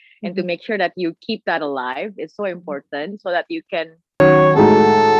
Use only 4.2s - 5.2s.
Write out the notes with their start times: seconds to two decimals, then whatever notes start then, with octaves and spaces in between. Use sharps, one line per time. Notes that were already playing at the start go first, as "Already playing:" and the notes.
Already playing: D#3 F#3 C#4 F#4 C#5
4.56 A2 G#3 D#4 F#4 A4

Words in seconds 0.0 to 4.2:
And to Mhm. make sure that you keep that alive is so important so that you can